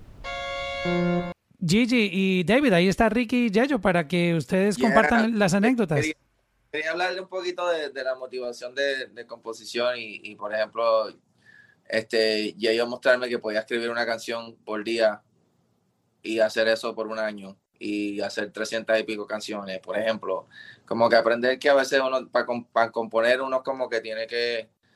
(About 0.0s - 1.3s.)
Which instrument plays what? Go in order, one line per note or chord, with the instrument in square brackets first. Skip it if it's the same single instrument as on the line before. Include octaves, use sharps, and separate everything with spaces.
[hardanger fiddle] C#5 F5
[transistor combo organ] F3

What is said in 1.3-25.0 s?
Gigi y David, ahí está Ricky y Yayo para que ustedes Yeah. compartan las anécdotas. Quería, hablarle un poquito de, de la motivación de, de composición y, y, por ejemplo, este, y ellos mostrarme que podía escribir una canción por día y hacer eso por un año y hacer 300 y pico canciones, por ejemplo. Como que aprender que a veces uno, para componer, uno como que tiene que,